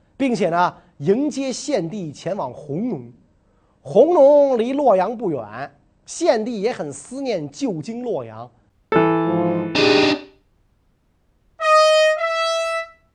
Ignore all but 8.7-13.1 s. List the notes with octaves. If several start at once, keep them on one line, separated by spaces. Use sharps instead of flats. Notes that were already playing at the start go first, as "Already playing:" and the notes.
E3 A4
G#2 F3
D4 D#4 G4 G#4
D#5
E5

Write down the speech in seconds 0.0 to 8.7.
并且呢。迎接献帝前往弘农，弘农离洛阳不远，献帝也很思念旧京洛阳，